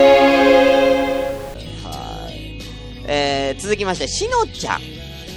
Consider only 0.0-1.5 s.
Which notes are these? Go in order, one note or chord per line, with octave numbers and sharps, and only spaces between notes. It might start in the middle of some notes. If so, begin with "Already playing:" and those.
Already playing: C#4 F4 G#4 C#5
C5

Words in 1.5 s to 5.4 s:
はい。えー、続きまして、しのちゃん。